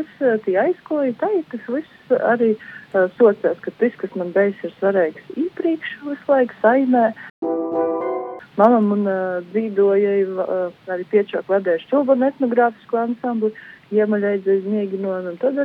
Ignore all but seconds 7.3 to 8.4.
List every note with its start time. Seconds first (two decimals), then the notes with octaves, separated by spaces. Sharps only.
7.42 E4 G4 B4
7.72 E4 G4 B4
8.00 F#4 C5 F#5 C6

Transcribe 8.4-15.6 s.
mama man uh, dzīvoja uh, arī piečāk vadējuši čulbanu etnogrāfisku ansambli, iemaļaidzēs mēģinot, un tad